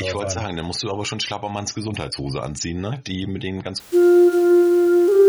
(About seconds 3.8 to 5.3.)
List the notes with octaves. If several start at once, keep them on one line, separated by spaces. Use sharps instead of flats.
F4
F4
G#4
G4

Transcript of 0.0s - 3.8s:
drauf Ich wollte sagen, dann musst du aber schon Schlappermanns Gesundheitshose anziehen, ne? Die mit den ganz